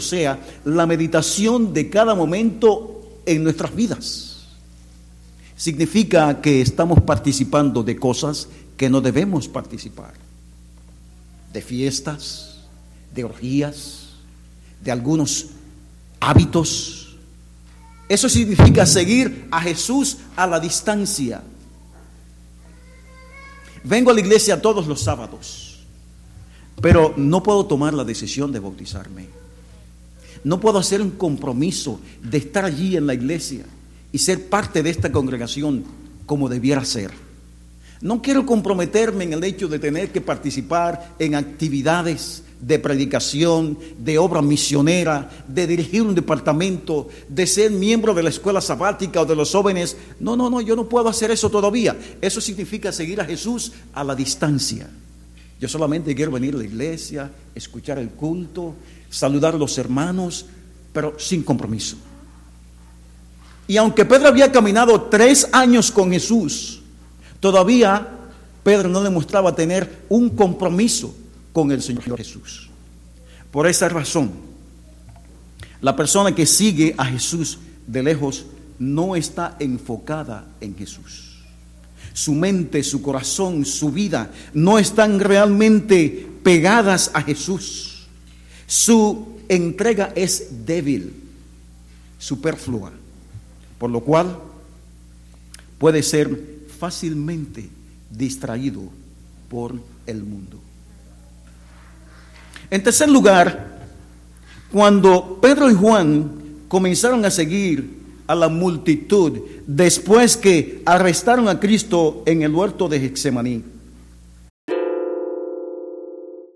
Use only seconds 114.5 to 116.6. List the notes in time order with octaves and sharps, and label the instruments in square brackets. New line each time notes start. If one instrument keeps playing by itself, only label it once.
[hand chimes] D#4 F4 F#4 A4 B4 C5